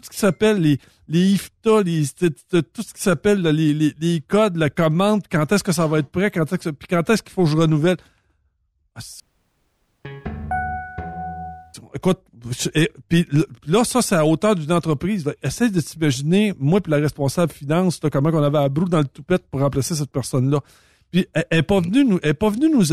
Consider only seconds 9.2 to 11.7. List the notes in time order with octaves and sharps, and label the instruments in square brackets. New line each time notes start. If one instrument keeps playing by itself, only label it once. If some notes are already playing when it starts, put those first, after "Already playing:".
[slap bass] C#3
G1 D#2 A3
[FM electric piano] F#5
[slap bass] E2 F3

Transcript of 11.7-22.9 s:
Écoute, et- là, ça, c'est à hauteur d'une entreprise. Essaye de t'imaginer, moi puis la responsable finance, comment on avait à brou dans le toupette pour remplacer cette personne-là. Puis elle, elle est pas venue nous, elle est pas venue nous